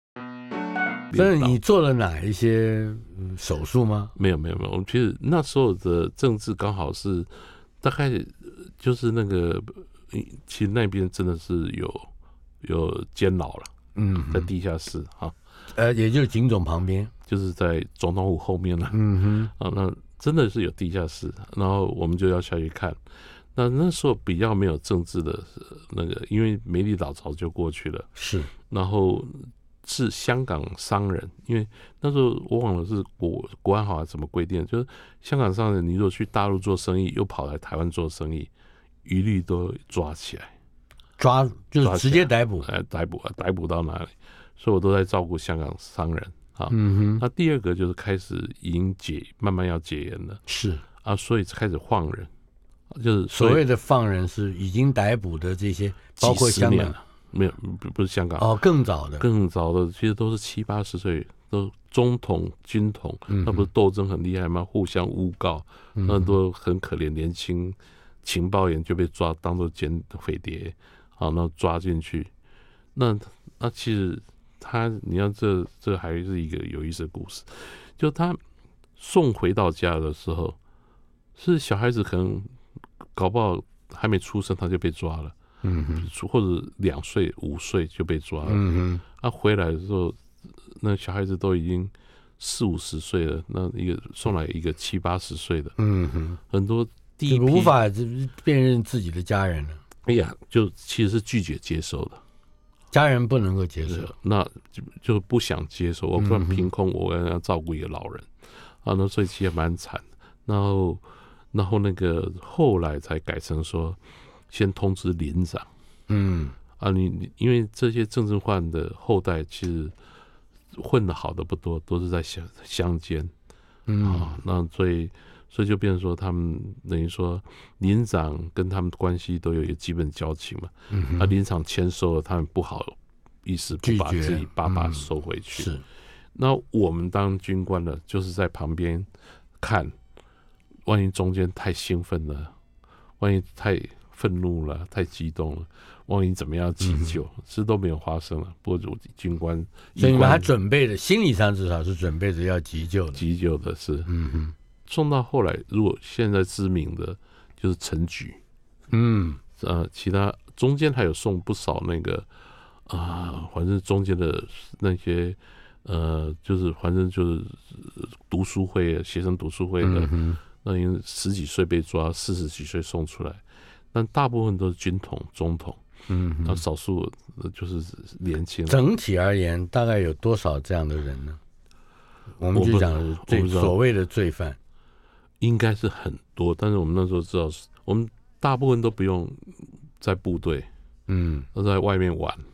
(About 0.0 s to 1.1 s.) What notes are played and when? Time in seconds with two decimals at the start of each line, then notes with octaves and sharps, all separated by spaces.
0.16 B2
0.51 F#3 A3 D4 F#4
0.76 F#5
0.86 B2 F5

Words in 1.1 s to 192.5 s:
但是你做了哪一些手术吗？没有没有没有，我们其实那时候的政治刚好是大概就是那个，其实那边真的是有有监牢了，嗯，在地下室哈，呃，也就是警总旁边，就是在总统府后面了，嗯哼，啊，那真的是有地下室，然后我们就要下去看。那那时候比较没有政治的那个，因为美丽岛早就过去了。是，然后是香港商人，因为那时候我忘了是国国安法怎么规定，就是香港商人，你如果去大陆做生意，又跑来台湾做生意，一律都抓起来，抓就是直接逮捕，哎，逮捕啊，逮捕到哪里？所以我都在照顾香港商人啊。嗯哼。那第二个就是开始已经解，慢慢要解严了。是啊，所以开始放人。就是所谓的放人是已经逮捕的这些，包括香港没有，不是香港哦，更早的，更早的其实都是七八十岁，都中统、军统，那不是斗争很厉害吗？互相诬告，那都很可怜，年轻情报员就被抓当做捡匪谍，好，那抓进去，那那其实他，你看这这还是一个有意思的故事，就他送回到家的时候，是小孩子可能。搞不好还没出生他就被抓了，嗯哼，或者两岁五岁就被抓了，嗯哼，他回来的时候，那小孩子都已经四五十岁了，那一个送来一个七八十岁的，嗯哼，很多第一批无法辨认自己的家人了，哎呀，就其实是拒绝接受的，家人不能够接受，那就就不想接受，我不然凭空我要照顾一个老人，啊，那所以其实蛮惨，然后。然后那个后来才改成说，先通知连长，嗯。啊，你你因为这些政治犯的后代其实混的好的不多，都是在乡乡间，嗯。啊，那所以所以就变成说他们等于说林长跟他们关系都有一个基本交情嘛，嗯啊，连长签收了，他们不好意思不把自己爸爸收回去，是，那我们当军官的，就是在旁边看。万一中间太兴奋了，万一太愤怒了，太激动了，万一怎么样急救，这、嗯、都没有发生了。不过军官，所以你们还准备的，心理上至少是准备着要急救的。急救的是，嗯哼。送到后来，如果现在知名的就是陈菊，嗯，呃，其他中间还有送不少那个啊，反正中间的那些呃，就是反正就是读书会、学生读书会的。嗯那因为十几岁被抓，四十几岁送出来，但大部分都是军统、中统，嗯，那少数就是年轻。整体而言，大概有多少这样的人呢？我们就讲最所谓的罪犯，应该是很多。但是我们那时候知道，我们大部分都不用在部队，嗯，都在外面玩